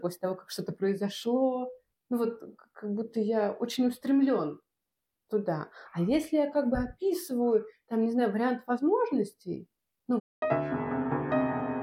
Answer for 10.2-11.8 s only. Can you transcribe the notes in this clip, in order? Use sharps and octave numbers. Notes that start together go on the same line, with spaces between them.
D#5
D2 E5
E1
C3
D2
C3 D#5
E1